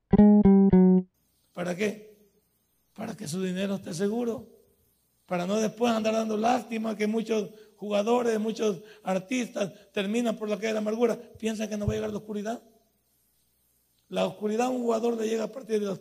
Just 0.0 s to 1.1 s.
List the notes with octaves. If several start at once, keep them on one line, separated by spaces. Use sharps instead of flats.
G3
G#3
G3
F#3